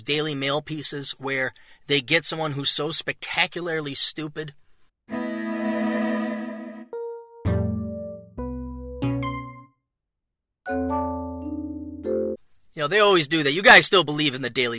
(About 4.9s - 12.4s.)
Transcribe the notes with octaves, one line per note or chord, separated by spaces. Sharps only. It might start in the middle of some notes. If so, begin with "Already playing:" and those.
A3 B3 E4 D#5
A#4
F2 A2 G3 A3 D5
C2 B3 B4
B2 C#4
C6
E2 C4 A4 C#5 F#5 F#6
D5 A5 D6
D4 D#4
A3 F4 G4 A4 C5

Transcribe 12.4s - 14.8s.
You know, they always do that. You guys still believe in the Daily